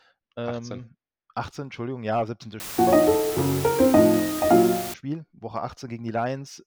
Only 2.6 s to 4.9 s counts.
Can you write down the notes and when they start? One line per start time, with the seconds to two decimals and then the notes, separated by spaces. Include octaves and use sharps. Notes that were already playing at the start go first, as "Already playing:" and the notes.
2.78 A#2 F3 F#4 F#5
2.87 C#5
2.93 D#4 D#5
3.07 A4
3.36 F#2 C#3 F#3
3.65 A#4
3.79 C4 C5
3.94 A2 F3 D#4 D#5
4.42 D#5
4.50 A#2 F#3 F4 F5